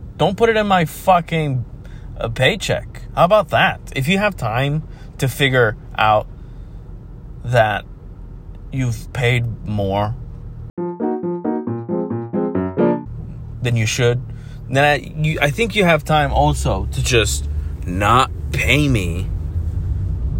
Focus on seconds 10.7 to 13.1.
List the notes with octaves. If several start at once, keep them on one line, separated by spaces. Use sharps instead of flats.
F3
A#3 D#4 F#4
F3
A#3 D#4 F#4
A#2
F3 G#3 C4
A#2
F3 G#3 C4
F#2
C#3 F3 A#3 D4